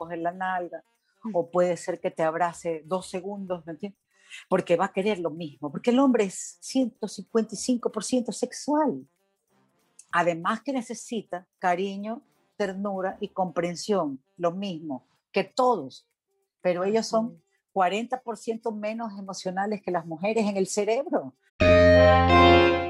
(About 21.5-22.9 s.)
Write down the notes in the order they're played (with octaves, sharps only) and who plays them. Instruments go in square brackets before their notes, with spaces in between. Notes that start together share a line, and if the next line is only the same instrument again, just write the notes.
[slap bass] F2 [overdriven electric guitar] D#5
[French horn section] C4
[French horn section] C#3 C4 F4 [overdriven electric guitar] C5